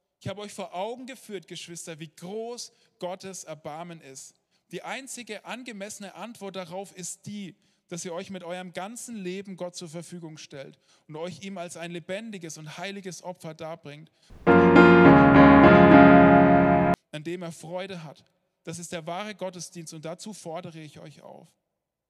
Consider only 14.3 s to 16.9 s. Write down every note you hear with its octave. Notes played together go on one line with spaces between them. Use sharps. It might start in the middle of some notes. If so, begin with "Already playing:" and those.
F#2 F3 A#3 F4
F#2 F3 A#3 F4
D#2 C#3 G#3 C#4
D#2 C#3 G#3 C#4
F#2 C#3 F3 G#3
C#3 F3 G#3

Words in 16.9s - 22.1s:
an dem er Freude hat. Das ist der wahre Gottesdienst und dazu fordere ich euch auf.